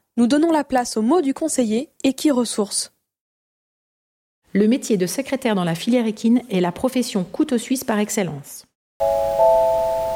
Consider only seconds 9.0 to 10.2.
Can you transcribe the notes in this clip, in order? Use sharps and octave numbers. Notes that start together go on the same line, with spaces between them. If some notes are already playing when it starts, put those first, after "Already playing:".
Already playing: C#5 E5 G#5
C5 E5 A5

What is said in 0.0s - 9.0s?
nous donnons la place au mot du conseiller Equiresources. Le métier de secrétaire dans la filière équine est la profession couteau suisse par excellence.